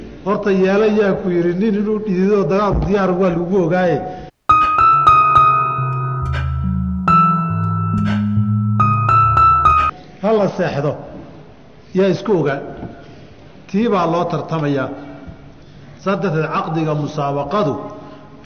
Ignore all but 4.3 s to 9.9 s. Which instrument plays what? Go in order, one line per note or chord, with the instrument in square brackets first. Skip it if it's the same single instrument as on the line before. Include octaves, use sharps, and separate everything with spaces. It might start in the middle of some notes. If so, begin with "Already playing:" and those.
[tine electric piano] D#4 [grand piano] D#6
[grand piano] E6
[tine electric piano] C#3
[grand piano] D#6
[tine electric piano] C3 [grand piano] D#6
[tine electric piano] C3
D#2
F#3
[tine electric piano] E3 [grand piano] E6
[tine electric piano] G#2
G#3
A2
[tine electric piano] C#3 [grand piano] D#6
[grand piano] E6
[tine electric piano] D#2
[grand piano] E6
D#6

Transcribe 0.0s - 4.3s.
horta yeela yaa ku yidhi nin inuu dhidido dagaal diyaar waa lagu ogaaye